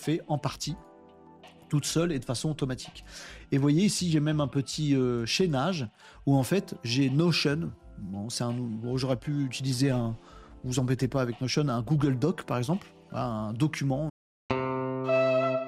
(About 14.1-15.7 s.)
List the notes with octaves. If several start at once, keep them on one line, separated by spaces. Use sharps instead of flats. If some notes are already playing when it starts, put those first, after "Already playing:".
C3
E5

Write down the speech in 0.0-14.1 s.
fait en partie toute seule et de façon automatique. Et vous voyez ici, j'ai même un petit euh, chaînage où en fait j'ai Notion. Bon, j'aurais pu utiliser un, vous embêtez pas avec Notion, un Google Doc par exemple, un document